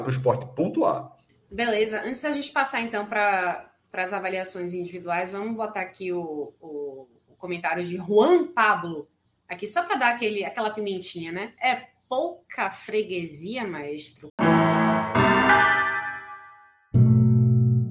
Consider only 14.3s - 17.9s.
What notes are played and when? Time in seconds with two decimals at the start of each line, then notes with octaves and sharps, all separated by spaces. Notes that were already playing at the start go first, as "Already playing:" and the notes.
14.39 F#2 A2 E3
15.15 C2 G#2 C3 A6
15.49 G#5 D6 F#6 G6 A6 B6
16.94 G#2 B2 F#3 A3